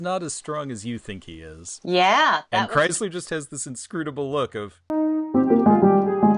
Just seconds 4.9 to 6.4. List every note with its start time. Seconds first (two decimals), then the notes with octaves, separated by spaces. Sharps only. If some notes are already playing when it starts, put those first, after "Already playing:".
Already playing: D#4
5.34 C4 G4
5.47 G4
5.50 A#3
5.58 G4
5.66 G#3
5.70 F4
5.82 G3 G4
6.06 G#4
6.23 G#3